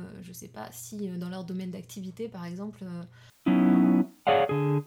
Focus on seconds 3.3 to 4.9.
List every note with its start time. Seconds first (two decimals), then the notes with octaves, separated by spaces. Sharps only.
3.46 F#3 B3 C#4 D#4 E4
4.27 G#4 C#5 D5 F5 F#5
4.49 D3 G#4